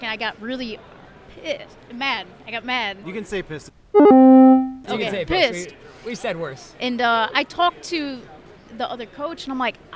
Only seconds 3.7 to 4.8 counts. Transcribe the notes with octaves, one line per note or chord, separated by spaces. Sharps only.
G#4
D4
G#4
C4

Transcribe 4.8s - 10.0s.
It's You can Okay, say pissed. pissed. We, we said worse. And uh, I talked to the other coach, and I'm like,